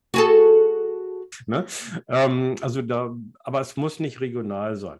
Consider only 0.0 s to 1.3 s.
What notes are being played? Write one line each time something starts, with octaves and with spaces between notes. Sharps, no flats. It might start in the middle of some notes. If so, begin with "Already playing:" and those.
F#4 G#4 A4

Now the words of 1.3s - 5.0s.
Ne? Ähm, also da, aber es muss nicht regional sein.